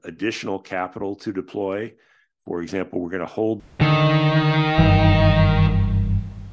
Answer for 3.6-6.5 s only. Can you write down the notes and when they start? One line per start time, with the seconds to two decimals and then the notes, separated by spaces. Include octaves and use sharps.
3.81 D3 D#3
4.78 F#1 G2 E3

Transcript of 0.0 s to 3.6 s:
additional capital to deploy? For example, we're going to hold